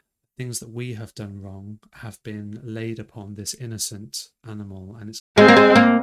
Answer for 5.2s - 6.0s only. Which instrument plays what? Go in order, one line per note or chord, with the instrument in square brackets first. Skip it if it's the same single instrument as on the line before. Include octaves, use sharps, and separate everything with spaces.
[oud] G#3 [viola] C4
[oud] A#3
G#3
A#3